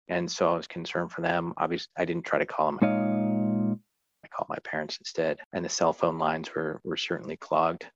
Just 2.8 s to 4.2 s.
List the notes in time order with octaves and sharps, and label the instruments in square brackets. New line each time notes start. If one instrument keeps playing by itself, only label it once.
[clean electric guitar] A#2 G#3 D#4 C#5 D#5 F5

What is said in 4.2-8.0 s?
I called my parents instead. And the cell phone lines were, were certainly clogged.